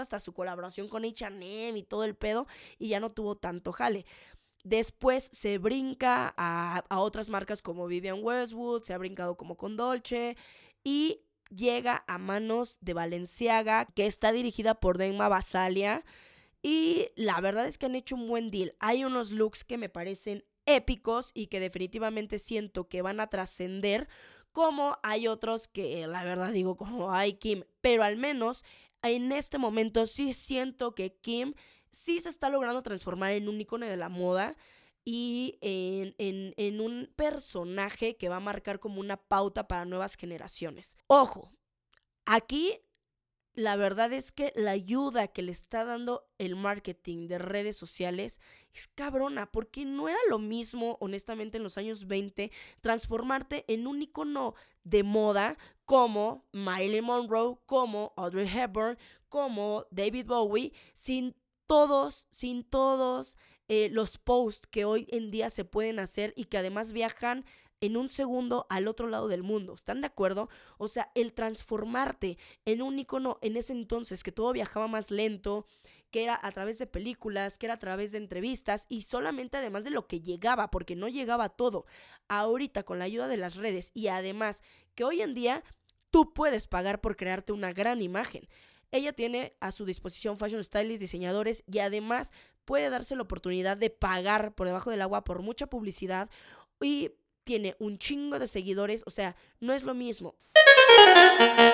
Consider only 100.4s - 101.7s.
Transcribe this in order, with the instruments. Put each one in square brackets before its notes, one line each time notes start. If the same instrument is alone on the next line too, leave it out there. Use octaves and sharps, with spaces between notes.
[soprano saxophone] D#5
C#5
C5
A#4
G#4
F#4
F4
F#4
A#3
A#3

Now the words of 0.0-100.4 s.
hasta su colaboración con H&M y todo el pedo y ya no tuvo tanto jale. Después se brinca a, otras marcas como Vivian Westwood, se ha brincado como con Dolce y llega a manos de Valenciaga, que está dirigida por Denma Basalia. Y la verdad es que han hecho un buen deal. Hay unos looks que me parecen épicos y que definitivamente siento que van a trascender, como hay otros que la verdad digo como hay Kim, pero al menos en este momento sí siento que Kim sí se está logrando transformar en un icono de la moda y en, en, un personaje que va a marcar como una pauta para nuevas generaciones. Ojo, aquí la verdad es que la ayuda que le está dando el marketing de redes sociales es cabrona, porque no era lo mismo, honestamente, en los años 20, transformarte en un icono de moda como Miley Monroe, como Audrey Hepburn, como David Bowie, sin todos, sin todos eh, los posts que hoy en día se pueden hacer y que además viajan en un segundo al otro lado del mundo. ¿Están de acuerdo? O sea, el transformarte en un icono en ese entonces que todo viajaba más lento, que era a través de películas, que era a través de entrevistas y solamente además de lo que llegaba, porque no llegaba todo. Ahorita con la ayuda de las redes y además que hoy en día tú puedes pagar por crearte una gran imagen. Ella tiene a su disposición fashion stylists, diseñadores y además puede darse la oportunidad de pagar por debajo del agua por mucha publicidad y tiene un chingo de seguidores, o sea, no es lo mismo.